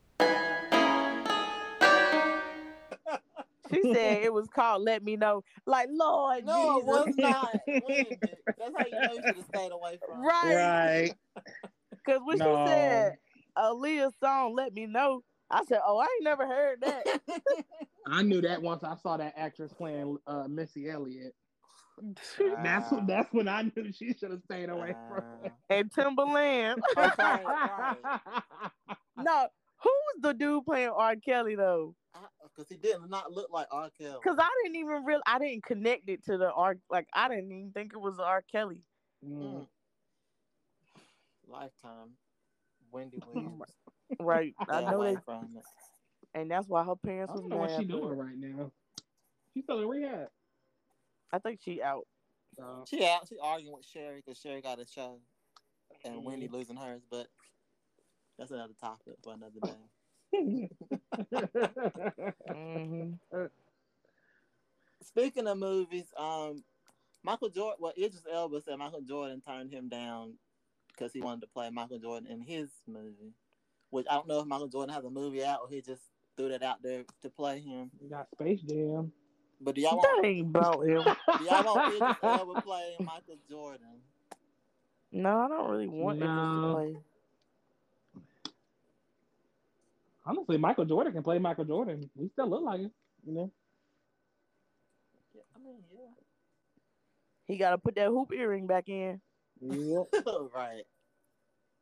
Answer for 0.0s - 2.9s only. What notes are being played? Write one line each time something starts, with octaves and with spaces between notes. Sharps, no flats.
E3 G#5
A#3 C#4 E4 G#4 A#4
G#4 A4
F#4 G4 C#5 D5
D#4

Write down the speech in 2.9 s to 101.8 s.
She said it was called Let Me Know. Like Lord no, it was not. Wendy. That's how you know you should have stayed away from. Right. Right. Because what No. she said Aaliyah's song Let Me Know, I said, Oh, I ain't never heard that. I knew that once I saw that actress playing uh, Missy Elliott. That's Wow. that's when I knew she should have stayed away from it. and Timbaland. Okay, right. no, who's the dude playing R. Kelly though? Because he did not look like R. Kelly. Cause I didn't even real I didn't connect it to the R like I didn't even think it was R. Kelly. Mm. Mm. Lifetime. Wendy Williams. Right. I know that from it. and that's why her parents was don't know what she doing right now. She's still in rehab. I think she out. So. She out. She arguing with Sherri because Sherri got a show, and Mm. Wendy losing hers. But that's another topic for another day. hmm Speaking of movies, um, Michael Jordan. Well, Idris Elba said Michael Jordan turned him down because he wanted to play Michael Jordan in his movie. Which I don't know if Michael Jordan has a movie out or he just threw that out there to play him. We got Space Jam. But do y'all want That want ain't about him. do y'all want Idris Elba playing Michael Jordan? No, I don't really want Idris to play. Honestly, Michael Jordan can play Michael Jordan. He still look like it, you know. Yeah, I mean, yeah. He gotta put that hoop earring back in. Yep. right.